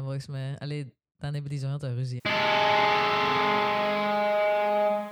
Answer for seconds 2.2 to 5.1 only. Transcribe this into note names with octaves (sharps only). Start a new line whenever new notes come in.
G#3 A4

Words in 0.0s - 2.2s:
volgens mij. Allee, dan hebben die zo heel ruzie